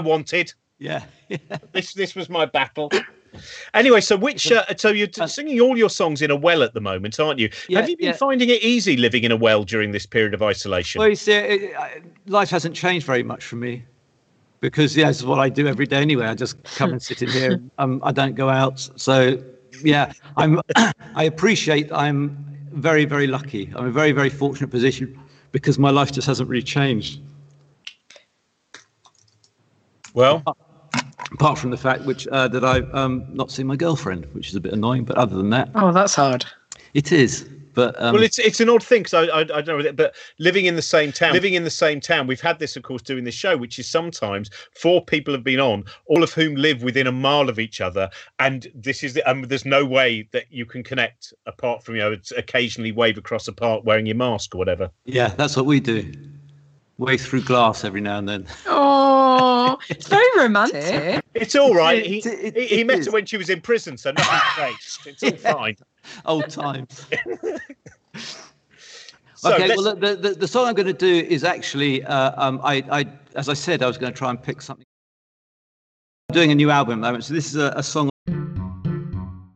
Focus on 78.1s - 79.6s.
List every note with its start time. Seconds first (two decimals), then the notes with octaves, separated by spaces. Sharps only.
78.27 D3 F3
78.56 F#2
78.85 D3 F3
79.13 F#2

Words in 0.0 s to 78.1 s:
wanted. Yeah. this this was my battle. Anyway, so which uh, so you're uh, singing all your songs in a well at the moment, aren't you? Yeah, Have you been yeah. finding it easy living in a well during this period of isolation? Well, you see, it, it, life hasn't changed very much for me because yeah, it's what I do every day anyway. I just come and sit in here. Um, I don't go out, so yeah, I'm. I appreciate. I'm very very lucky. I'm in a very very fortunate position because my life just hasn't really changed. Well, apart from the fact which uh, that I've um, not seen my girlfriend, which is a bit annoying. But other than that, oh, that's hard. It is. But um, well, it's it's an odd thing because I, I, I don't know, but living in the same town, living in the same town, we've had this, of course, doing this show, which is sometimes four people have been on, all of whom live within a mile of each other, and this is the, um, there's no way that you can connect apart from you know occasionally wave across a park wearing your mask or whatever. Yeah, that's what we do. Wave through glass every now and then. Oh, it's very romantic. It's all right. He, it, it, he, he met her when she was in prison, so nothing's changed. It's all fine. Old times. so okay, well, the, the, the, song I'm going to do is actually, uh, um, I, I, as I said, I was going to try and pick something. I'm doing a new album at the moment, so this is a, a song